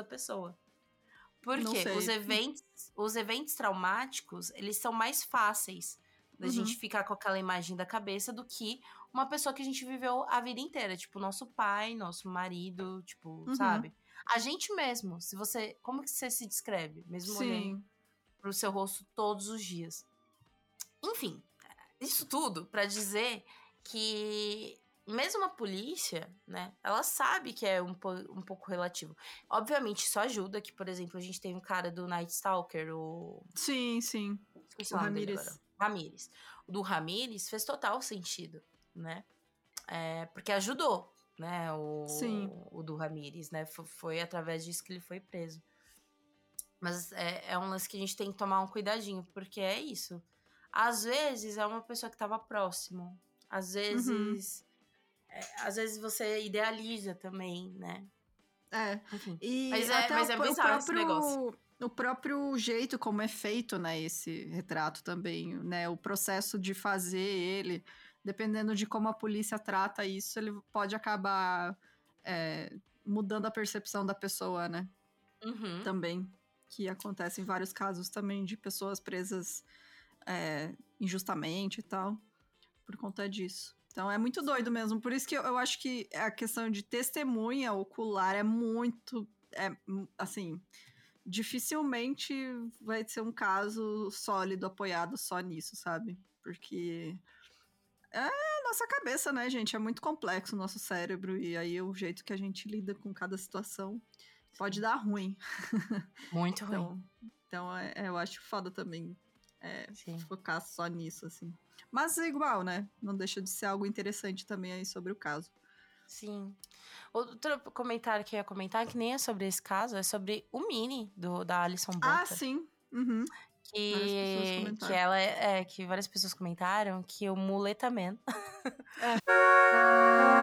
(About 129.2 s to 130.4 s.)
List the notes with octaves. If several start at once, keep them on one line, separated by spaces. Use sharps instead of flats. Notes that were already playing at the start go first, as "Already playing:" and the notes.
F#4 A#4 C#5
A#3
C4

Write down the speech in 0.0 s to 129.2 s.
pessoa. Por Não quê? sei. Os eventos, os eventos traumáticos, eles são mais fáceis da Uhum. gente ficar com aquela imagem da cabeça do que uma pessoa que a gente viveu a vida inteira, tipo nosso pai, nosso marido, tipo, Uhum. sabe? A gente mesmo, se você, como que você se descreve, mesmo olhando Sim. pro seu rosto todos os dias. Enfim, isso tudo pra dizer que mesmo a polícia, né, ela sabe que é um, um pouco relativo. Obviamente, isso ajuda que, por exemplo, a gente tem um cara do Night Stalker, o... Sim, sim. Esqueci O o. Ramírez. O do Ramírez fez total sentido, né? É, porque ajudou, né, o, Sim. o do Ramírez, né? Foi, foi através disso que ele foi preso. Mas é, é um lance que a gente tem que tomar um cuidadinho, porque é isso. Às vezes é uma pessoa que estava próximo. Às vezes. é, às vezes você idealiza também, né? É. Enfim. E Mas é- até mas o, é o bizarro esse próprio, negócio. o próprio jeito como é feito, né, esse retrato também, né, o processo de fazer ele, dependendo de como a polícia trata isso, ele pode acabar é, mudando a percepção da pessoa, né, Uhum. também, que acontece em vários casos também de pessoas presas é, injustamente e tal, por conta disso. Então é muito doido mesmo. Por isso que eu, eu acho que a questão de testemunha ocular é muito. É, hum, assim. Dificilmente vai ser um caso sólido apoiado só nisso, sabe? Porque. É a nossa cabeça, né, gente? É muito complexo o nosso cérebro. E aí o jeito que a gente lida com cada situação pode dar ruim. Muito ruim. Então, então é- é, eu acho foda também é, focar só nisso, assim. Mas é igual, né? Não deixa de ser algo interessante também aí sobre o caso. Sim. Outro comentário que eu ia comentar, que nem é sobre esse caso, é sobre o Mini do, da Alison Bota. Ah, sim. Uhum. Que, que ela é, é, que várias pessoas comentaram que o Muleta Man É.